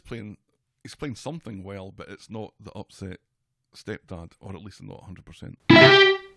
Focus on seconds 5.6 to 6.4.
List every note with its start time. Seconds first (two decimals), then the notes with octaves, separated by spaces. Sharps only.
5.71 E4
5.76 E5
5.81 G4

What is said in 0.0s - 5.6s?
playing, he's playing something well, but it's not the upset stepdad, or at least not 100%